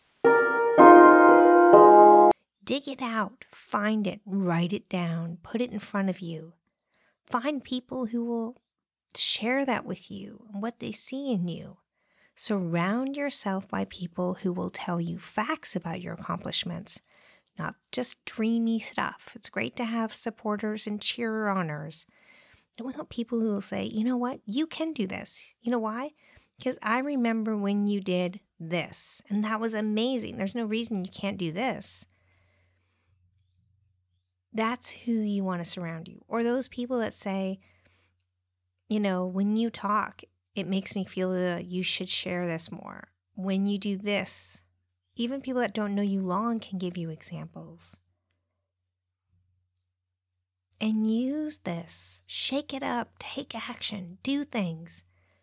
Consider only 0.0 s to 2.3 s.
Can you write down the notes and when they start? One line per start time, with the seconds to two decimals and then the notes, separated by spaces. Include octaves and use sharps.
0.24 A#4 D5
0.78 D#4 F4 G#4 C5
1.28 B4
1.73 G#3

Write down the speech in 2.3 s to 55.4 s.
Dig it out, find it, write it down, put it in front of you. Find people who will share that with you and what they see in you. Surround yourself by people who will tell you facts about your accomplishments, not just dreamy stuff. It's great to have supporters and cheer honors. I want people who will say, you know what, you can do this. You know why? Because I remember when you did this, and that was amazing. There's no reason you can't do this. That's who you want to surround you. Or those people that say, you know, when you talk, it makes me feel that you should share this more. When you do this, even people that don't know you long can give you examples. And use this. Shake it up, take action, do things.